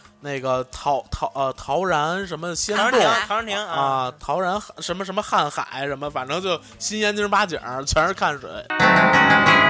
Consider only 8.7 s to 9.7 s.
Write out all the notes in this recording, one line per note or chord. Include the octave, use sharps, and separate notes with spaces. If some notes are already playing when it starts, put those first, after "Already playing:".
Already playing: D#4 F#4
F#3 A3 C4
G#3
C#4 F#4
G#3
C#4 E4 G#4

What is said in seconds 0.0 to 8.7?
那个陶陶呃陶然什么仙洞陶然亭，唐人亭啊，啊，陶然什么什么瀚海什么，反正就新燕京八景全是看水